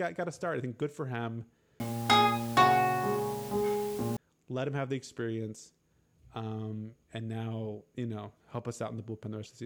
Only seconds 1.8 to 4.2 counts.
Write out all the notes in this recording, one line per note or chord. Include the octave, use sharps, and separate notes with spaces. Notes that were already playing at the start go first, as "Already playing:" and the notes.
Already playing: A#2
A#2 G#4
C#3 F#4
G#3
G#3
A#2